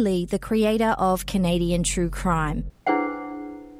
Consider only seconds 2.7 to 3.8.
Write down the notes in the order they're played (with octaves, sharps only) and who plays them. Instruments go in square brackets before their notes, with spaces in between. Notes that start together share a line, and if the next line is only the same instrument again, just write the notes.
[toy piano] D4 E4 G#4 B4 C5 F#5